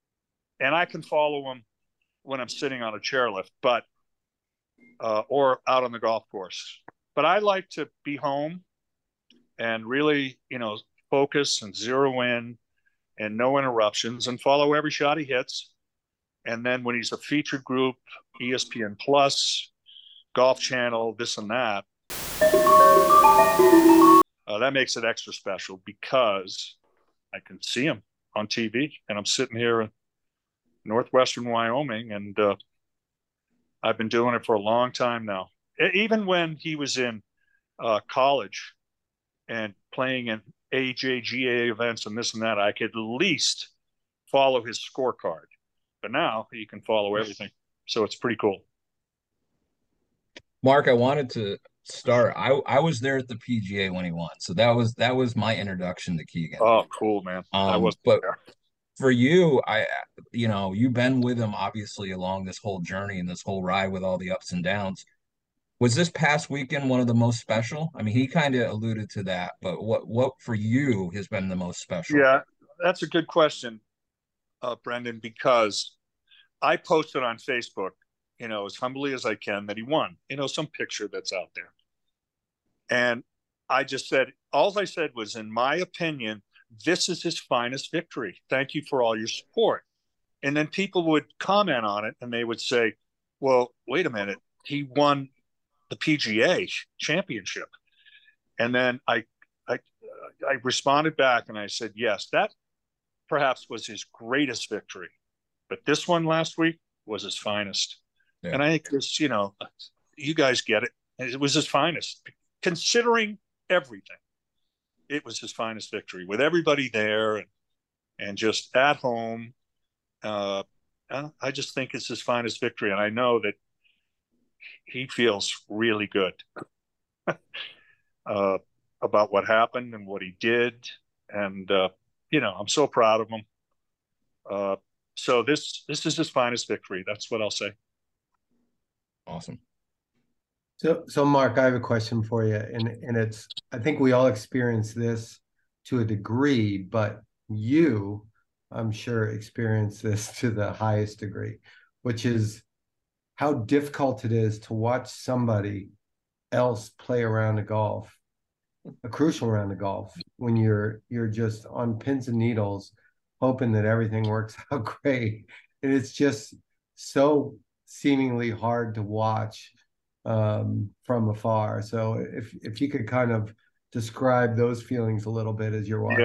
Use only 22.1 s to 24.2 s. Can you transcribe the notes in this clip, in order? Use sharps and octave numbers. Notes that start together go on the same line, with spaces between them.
D#5
G4
C#6
C#5
G4
D6
A5
E5
F#4
E4
A#5
C#6